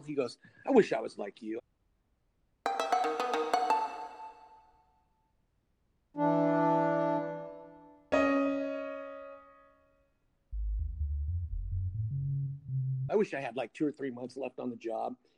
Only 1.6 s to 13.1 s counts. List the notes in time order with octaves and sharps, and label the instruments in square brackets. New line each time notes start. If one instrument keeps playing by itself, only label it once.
[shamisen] G5
E5
F#5
D#3
B3
D#3
F#5
A5
[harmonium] E3 D4
[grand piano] C#4 D#5
[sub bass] G#1
D#2
D2
F2
E1
F#2
A2
C#3
C3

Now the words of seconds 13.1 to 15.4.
I wish I had like two or three months left on the job,